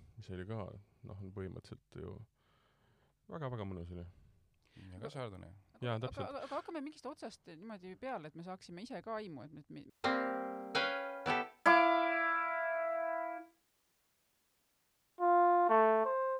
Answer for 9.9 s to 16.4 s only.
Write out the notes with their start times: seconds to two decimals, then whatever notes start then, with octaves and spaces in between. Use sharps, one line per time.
10.04 G3 A#3 C4
10.75 C#4 B4 F5 G5 G#5
11.26 B3 E4 G4 A4
11.66 E4 F5 D6
15.21 F4
15.69 A3
16.05 C5